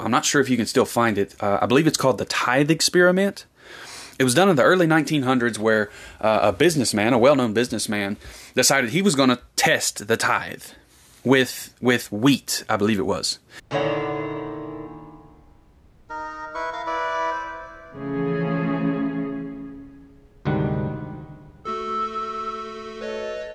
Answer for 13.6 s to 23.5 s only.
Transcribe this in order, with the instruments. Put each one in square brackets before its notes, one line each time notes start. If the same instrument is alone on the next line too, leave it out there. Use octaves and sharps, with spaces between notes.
[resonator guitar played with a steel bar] A#2 D3 D#3 E4 C#5 F#5
[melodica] D#4 A#4
E4 B4 C#6
A#4 F5
E4 B4 D5
C5
[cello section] C#3 E3 F3 A3 C#4 G#4
[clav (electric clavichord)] D2 G#2 C3 D#3 G3 F#5
[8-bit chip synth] A3 F#4 A4 [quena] E6
[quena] A4 [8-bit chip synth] B4 C#5 D#5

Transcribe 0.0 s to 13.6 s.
I'm not sure if you can still find it. Uh, I believe it's called The Tithe Experiment. It was done in the early 1900s where uh, a businessman, a well known businessman, decided he was going to test the tithe with with wheat, I believe it was.